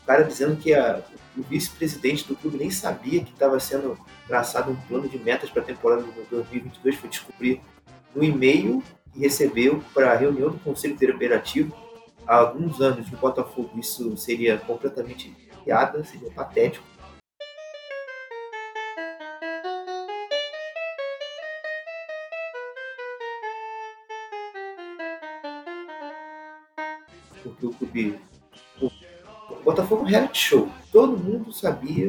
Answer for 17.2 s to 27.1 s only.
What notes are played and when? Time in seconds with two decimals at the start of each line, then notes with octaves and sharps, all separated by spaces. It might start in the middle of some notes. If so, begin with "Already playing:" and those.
17.40 D5
17.58 D#5
17.74 D5
17.91 C#5
18.08 C5
18.31 A#4
18.53 A4
18.75 A4
18.97 E4
19.20 D#4
19.42 E4
19.64 F#4
19.87 F#4
20.08 G#4
20.31 D5
20.53 D#5
20.76 E5
20.98 C#5
21.20 D5
21.38 E5
21.42 D#5
21.64 D#5
21.87 E5
22.09 D#5
22.32 E5
22.54 B4
22.76 C5
22.98 B4
23.21 A#4
23.43 A4
24.10 A4
24.32 G#4
24.55 G4
24.78 F4
24.99 E4
25.22 D#4
25.44 D4
25.66 F4
25.88 D#4
26.01 D4
26.10 D#4
26.78 D#4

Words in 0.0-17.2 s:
cara dizendo que a, o vice-presidente do clube nem sabia que estava sendo traçado um plano de metas para a temporada de 2022, foi descobrir no e-mail que recebeu para a reunião do Conselho Deliberativo há alguns anos no Botafogo. Isso seria completamente piada, seria patético,